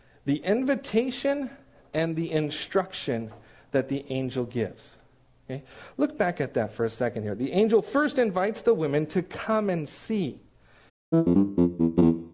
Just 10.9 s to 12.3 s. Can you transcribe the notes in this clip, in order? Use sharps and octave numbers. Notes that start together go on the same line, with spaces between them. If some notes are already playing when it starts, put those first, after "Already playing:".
E3
F2
G2
F2
E2
F2
E2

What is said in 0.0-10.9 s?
the invitation and the instruction that the angel gives. Okay? Look back at that for a second here. The angel first invites the women to come and see.